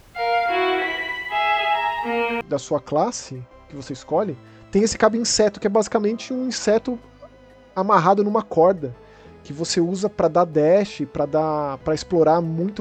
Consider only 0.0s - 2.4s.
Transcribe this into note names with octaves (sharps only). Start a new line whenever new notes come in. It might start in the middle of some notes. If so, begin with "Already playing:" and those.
A#4 F5
E4 F#4
B5 B6
G#4 E5
A#5
A#3